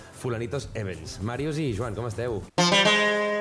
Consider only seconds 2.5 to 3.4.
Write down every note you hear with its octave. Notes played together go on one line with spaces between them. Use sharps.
F3
G3
G#3